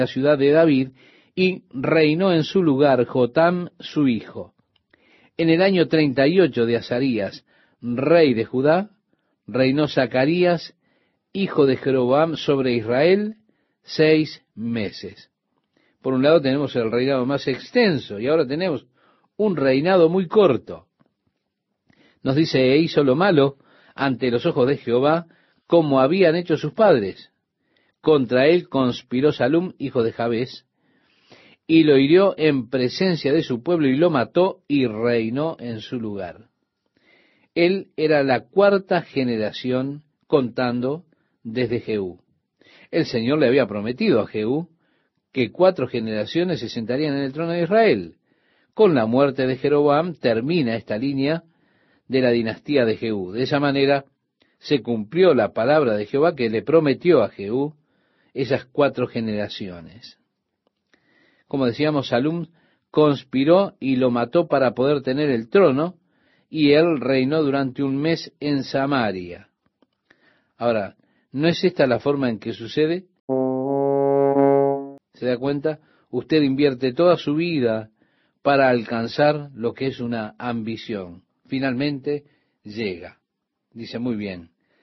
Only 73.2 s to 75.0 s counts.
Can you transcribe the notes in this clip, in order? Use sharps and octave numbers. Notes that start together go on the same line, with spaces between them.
C3
C#3
C#3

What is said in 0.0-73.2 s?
la ciudad de David, y reinó en su lugar Jotam su hijo. En el año 38 de Azarías, rey de Judá, reinó Zacarías, hijo de Jeroboam, sobre Israel seis meses. Por un lado tenemos el reinado más extenso y ahora tenemos un reinado muy corto. Nos dice, e hizo lo malo ante los ojos de Jehová, como habían hecho sus padres. Contra él conspiró Salum, hijo de Jabes, y lo hirió en presencia de su pueblo y lo mató y reinó en su lugar. Él era la cuarta generación contando desde Jehú. El Señor le había prometido a Jehú que cuatro generaciones se sentarían en el trono de Israel. Con la muerte de Jeroboam termina esta línea de la dinastía de Jehú. De esa manera se cumplió la palabra de Jehová que le prometió a Jehú esas cuatro generaciones. Como decíamos, Salum conspiró y lo mató para poder tener el trono, y él reinó durante un mes en Samaria. Ahora, ¿no es esta la forma en que sucede?